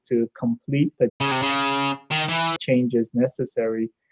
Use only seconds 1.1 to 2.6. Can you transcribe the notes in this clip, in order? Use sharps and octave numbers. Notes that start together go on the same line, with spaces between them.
C#3
C3
C#3
D#3
E3